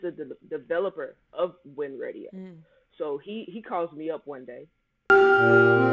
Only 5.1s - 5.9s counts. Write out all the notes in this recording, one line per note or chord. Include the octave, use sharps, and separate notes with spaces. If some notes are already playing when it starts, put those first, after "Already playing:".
Already playing: G4 F6
A#2
C4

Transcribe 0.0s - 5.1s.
the de- developer of Win Radio. Mm. So he he calls me up one day,